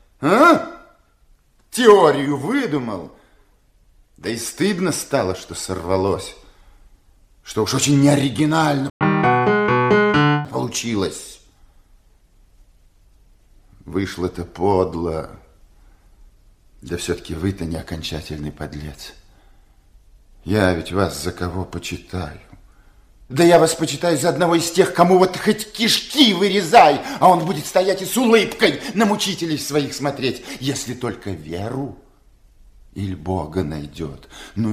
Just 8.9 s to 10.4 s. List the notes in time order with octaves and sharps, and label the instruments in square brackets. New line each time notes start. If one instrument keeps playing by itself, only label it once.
[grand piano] D#3 G3
B2 F#5
G#3
B2
G#3
D3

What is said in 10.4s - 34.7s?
получилось. Вышло-то подло. Да все-таки вы-то не окончательный подлец. Я ведь вас за кого почитаю? Да я вас почитаю за одного из тех, кому вот хоть кишки вырезай, а он будет стоять и с улыбкой на мучителей своих смотреть, если только веру или Бога найдет. Ну